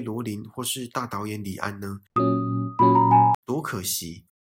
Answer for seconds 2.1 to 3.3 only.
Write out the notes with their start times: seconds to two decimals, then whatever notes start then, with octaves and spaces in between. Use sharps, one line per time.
2.16 A#2 F#3 C#4 D#6
2.79 A#2 F#3 C#4 B5
2.95 A#5
3.11 G#5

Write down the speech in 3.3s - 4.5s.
多可惜！